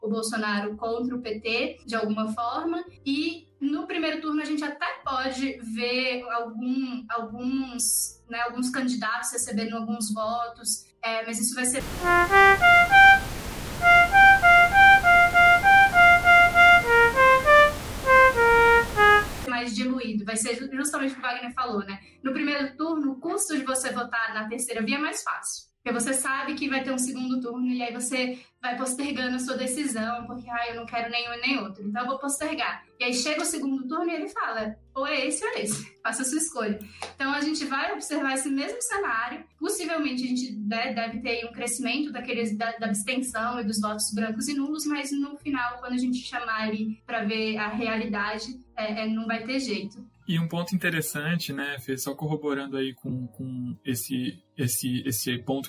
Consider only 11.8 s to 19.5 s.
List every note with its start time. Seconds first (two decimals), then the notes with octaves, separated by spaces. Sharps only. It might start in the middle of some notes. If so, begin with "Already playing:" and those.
12.02 F4
12.31 G4
12.62 F5
12.92 G5
13.83 F5
14.13 G5
14.43 F5
14.74 G5
15.04 F5
15.34 F5
15.64 G5
15.95 F5
16.25 F5
16.55 F5
16.86 A#4
17.16 C5
17.46 D5
18.06 C5
18.36 A#4
18.97 G#4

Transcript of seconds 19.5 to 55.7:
mais diluído. Vai ser justamente o que o Wagner falou, né? No primeiro turno, o custo de você votar na terceira via é mais fácil. Porque você sabe que vai ter um segundo turno e aí você vai postergando a sua decisão, porque ah, eu não quero nenhum nem outro, então eu vou postergar. E aí chega o segundo turno e ele fala: ou é esse ou é esse, faça a sua escolha. Então a gente vai observar esse mesmo cenário. Possivelmente a gente deve ter um crescimento daqueles da, da abstenção e dos votos brancos e nulos, mas no final, quando a gente chamar ele para ver a realidade, é, é, não vai ter jeito. E um ponto interessante, né, Fê, só corroborando aí com, com esse, esse, esse ponto